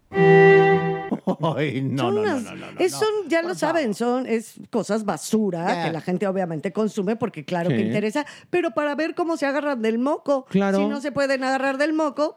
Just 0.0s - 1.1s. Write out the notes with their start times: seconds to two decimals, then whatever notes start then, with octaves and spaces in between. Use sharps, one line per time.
0.14 E3 G4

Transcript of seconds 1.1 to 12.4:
Ay, no, Son no, no, unas- no, no, no, es- son, ya lo saben, son es cosas basura que la gente obviamente consume porque claro que interesa, pero para ver cómo se agarran del moco. Claro. Si no se pueden agarrar del moco,